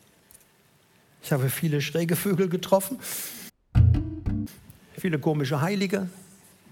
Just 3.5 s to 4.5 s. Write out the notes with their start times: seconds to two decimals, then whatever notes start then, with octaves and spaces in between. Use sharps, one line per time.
3.75 F2 A#2
3.94 D#4 E4
4.26 G2 A3